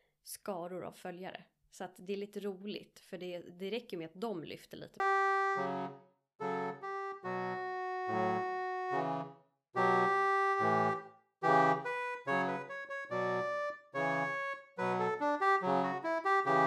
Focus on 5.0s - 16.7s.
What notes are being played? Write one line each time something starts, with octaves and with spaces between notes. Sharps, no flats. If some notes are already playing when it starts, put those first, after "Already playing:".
Already playing: G4
C#3 F#3
C#3 F#3 A4
G4
B2 F#3 F#4
A2 F#3
C#3 E3
B2 F#3 G4
A2 E3
C#3 E3 G4
B4
C#3 F#3 C#5
B4
C#5
C#5
B2 F#3 D5
C#3 E3 C#5
B2 F#3 B4
A4
D4
G4
C#3 F#3
F#4
E4
G4
C#3 E3 G4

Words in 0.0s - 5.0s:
skaror av följare. Så att det är lite roligt för det, det räcker med att de lyfter lite